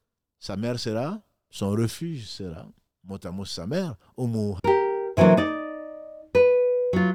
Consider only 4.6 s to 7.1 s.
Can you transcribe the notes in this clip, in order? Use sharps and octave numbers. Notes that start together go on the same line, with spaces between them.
G4 A#4
C3 E3 F#3 A#3 D4
D#4 D5
B4
F#3 F4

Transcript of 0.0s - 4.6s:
sa mère sera, son refuge sera, mot sa mère,